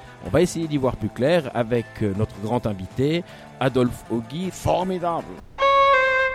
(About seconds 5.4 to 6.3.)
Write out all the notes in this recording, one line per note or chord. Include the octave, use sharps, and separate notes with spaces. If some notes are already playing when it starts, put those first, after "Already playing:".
C#5
C5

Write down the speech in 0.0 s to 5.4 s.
On va essayer d'y voir plus clair avec euh, notre grand invité, Adolphe Ogui. Formidable.